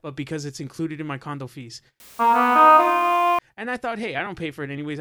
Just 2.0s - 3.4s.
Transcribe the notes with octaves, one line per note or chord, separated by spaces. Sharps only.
A#3
B3
D#4
F4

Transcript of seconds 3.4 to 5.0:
And I thought, hey, I don't pay for it anyways.